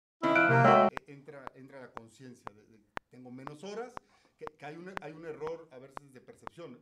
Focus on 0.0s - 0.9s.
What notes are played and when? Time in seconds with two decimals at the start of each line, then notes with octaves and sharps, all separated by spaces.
0.23 D#3 C#4 E4
0.35 F3 F6 F#6 D7
0.49 C3 A#3
0.64 G#3 A3 F#4 C#5 G5 E6